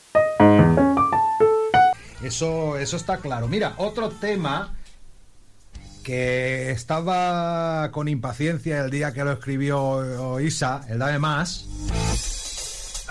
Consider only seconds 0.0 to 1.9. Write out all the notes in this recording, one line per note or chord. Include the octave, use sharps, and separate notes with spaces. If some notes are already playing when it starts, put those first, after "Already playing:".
D#5
G#2
E2
C#4
D6
A5
A4
F#5